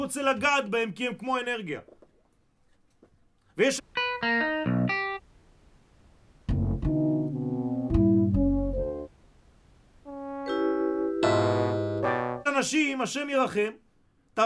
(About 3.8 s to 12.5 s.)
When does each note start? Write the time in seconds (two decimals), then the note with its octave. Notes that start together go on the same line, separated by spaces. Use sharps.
3.97 B4
4.23 A#3
4.41 D#4
4.66 B1
4.89 G4
6.49 F#1 F2 A2
6.82 B2 D3 E3 D4 D#4
7.30 B2 C4
7.90 G2 A#2 E4
8.34 F#1 C#4
8.73 D2 C5
10.07 C#4
10.46 E4 G4 B4
11.23 G#2 B2 F4 E5 A5
12.03 B2 C#5 D5 G5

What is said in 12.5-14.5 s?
אנשים, השם ירחם, אתה